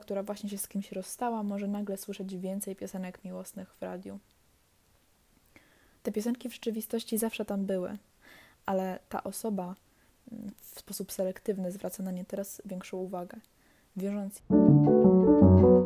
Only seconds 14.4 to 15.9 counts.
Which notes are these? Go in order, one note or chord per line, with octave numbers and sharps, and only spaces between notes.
F#3 A3 D4
D3
A3 F#4 B4
F#3
D4 A4
F#2
F#3 B3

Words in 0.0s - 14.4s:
która właśnie się z kimś rozstała, może nagle słyszeć więcej piosenek miłosnych w radiu. Te piosenki w rzeczywistości zawsze tam były, ale ta osoba mm, w sposób selektywny zwraca na nie teraz większą uwagę, wiążąc